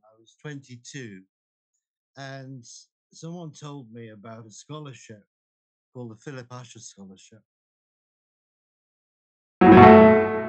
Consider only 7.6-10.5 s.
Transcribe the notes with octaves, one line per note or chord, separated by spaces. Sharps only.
F#3
A2
F#3
B2
A3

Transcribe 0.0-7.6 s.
I was 22. And someone told me about a scholarship called the Philip Usher Scholarship